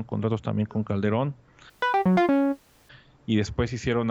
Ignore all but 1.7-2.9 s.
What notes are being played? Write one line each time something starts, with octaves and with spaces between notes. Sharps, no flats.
B4
G4
F#3
F4
C#4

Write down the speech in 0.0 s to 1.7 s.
contratos también con Calderón